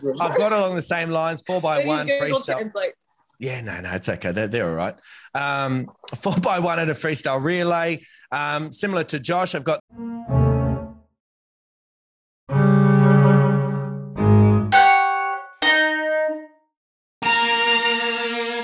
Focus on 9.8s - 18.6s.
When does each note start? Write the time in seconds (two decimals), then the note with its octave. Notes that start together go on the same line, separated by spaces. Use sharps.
9.93 A#3
10.29 D#2 C3 D#3 A3 C#4
12.49 C#3 G3
14.16 G#1 G#3
14.72 G4 C#5 F#5
15.62 D#4 A#5
17.23 A#3 A#5